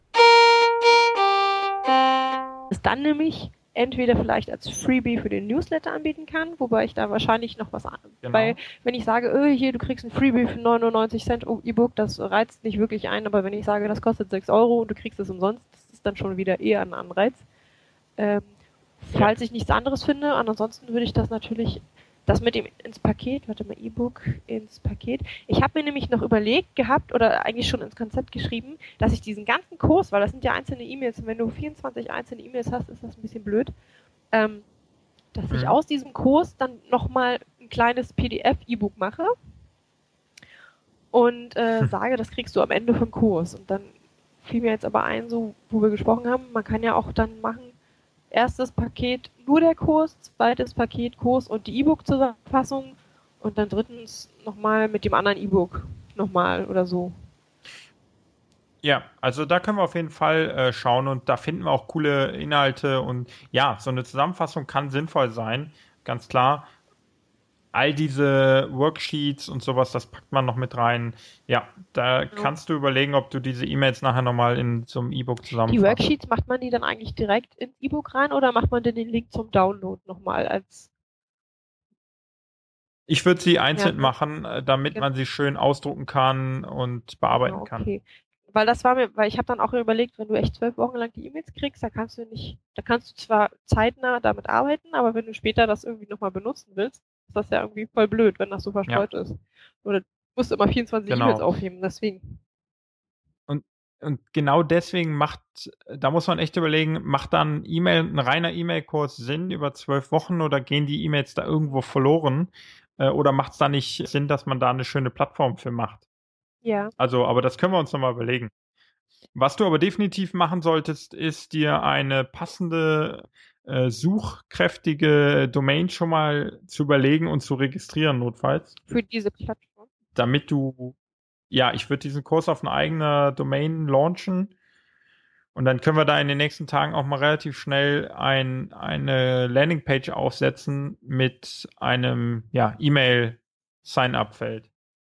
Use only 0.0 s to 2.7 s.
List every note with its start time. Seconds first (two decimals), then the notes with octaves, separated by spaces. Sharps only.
0.15 A#4
0.83 A#4
1.16 G4
1.85 C4